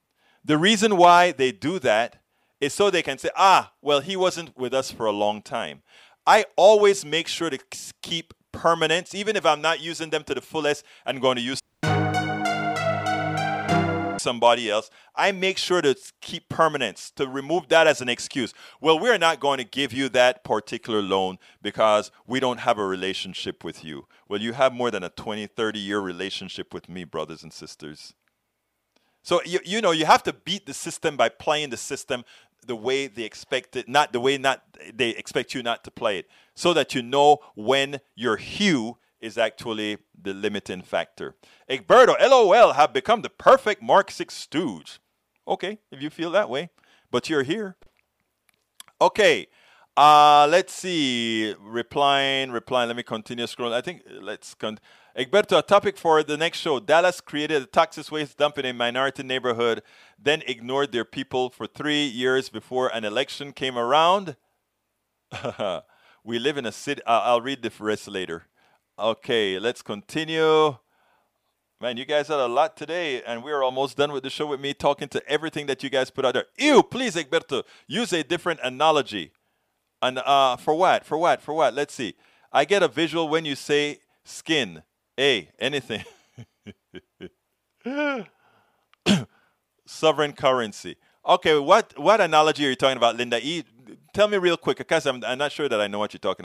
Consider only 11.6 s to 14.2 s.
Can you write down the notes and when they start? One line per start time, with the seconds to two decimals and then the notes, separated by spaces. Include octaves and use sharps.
11.83 G#2 D#3 F#5
12.14 F#5
12.45 F5
12.76 E5
13.06 F#5
13.37 G5
13.68 G2 E3 F5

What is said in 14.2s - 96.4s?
somebody else, I make sure to keep permanence, to remove that as an excuse. Well, we're not going to give you that particular loan because we don't have a relationship with you. Well, you have more than a 20, 30 year relationship with me, brothers and sisters. So, you, you know, you have to beat the system by playing the system the way they expect it, not the way not they expect you not to play it, so that you know when your hue is actually the limiting factor. Egberto, LOL, have become the perfect Marxist stooge. Okay, if you feel that way, but you're here. Okay, uh, let's see. Replying, replying. Let me continue scrolling. I think let's con. Egberto, a topic for the next show. Dallas created a toxic waste dump in a minority neighborhood, then ignored their people for three years before an election came around. we live in a city. Uh, I'll read the rest later. Okay, let's continue. Man, you guys had a lot today, and we're almost done with the show with me talking to everything that you guys put out there. Ew, please, Egberto, use a different analogy. And uh, for what? For what? For what? Let's see. I get a visual when you say skin. A, anything. Sovereign currency. Okay, what what analogy are you talking about, Linda E? Tell me real quick, because I'm, I'm not sure that I know what you're talking